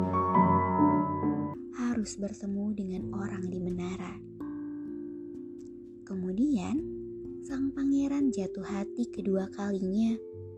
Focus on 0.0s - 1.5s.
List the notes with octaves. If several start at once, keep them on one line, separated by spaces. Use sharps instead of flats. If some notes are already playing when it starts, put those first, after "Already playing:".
Already playing: F#2
C#6
F#2 B5
D3
D3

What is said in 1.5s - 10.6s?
harus bertemu dengan orang di menara. Kemudian, sang pangeran jatuh hati kedua kalinya